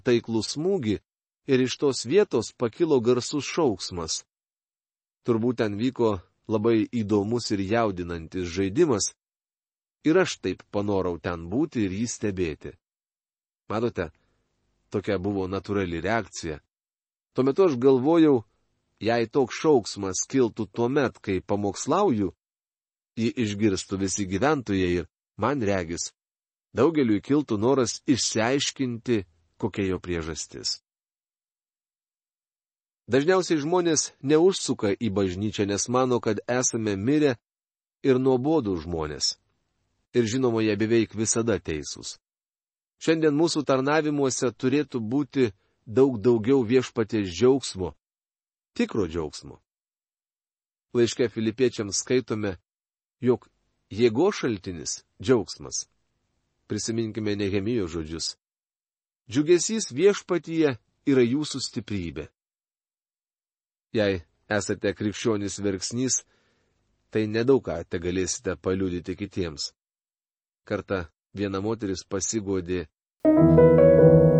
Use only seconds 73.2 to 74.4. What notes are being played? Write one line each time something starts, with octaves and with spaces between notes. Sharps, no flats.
D#4
E2 D#3 E4
B4
C#5
E2 D#3 B4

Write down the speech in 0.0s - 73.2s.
taiklų smūgį ir iš tos vietos pakilo garsus šauksmas. Turbūt ten vyko labai įdomus ir jaudinantis žaidimas, ir aš taip panorau ten būti ir jį stebėti. Matote, tokia buvo natūrali reakcija. Tuo metu aš galvojau, jei toks šauksmas kiltų tuo met, kai pamokslauju, jį išgirstų visi gyventojai ir, man regis, daugeliu kiltų noras išsiaiškinti, kokia jo priežastis. Dažniausiai žmonės neužsuka į bažnyčią, nes mano, kad esame mirę ir nuobodų žmonės. Ir žinoma, jie beveik visada teisūs. Šiandien mūsų tarnavimuose turėtų būti daug daugiau viešpatės džiaugsmo, tikro džiaugsmo. Laiške filipiečiams skaitome, jog jėgo šaltinis- džiaugsmas. Prisiminkime Nehemijo žodžius. Džiugesys viešpatyje yra jūsų stiprybė. Jei esate krikščionis verksnys, tai nedaug ką te galėsite paliudyti kitiems. Karta viena moteris pasigodė,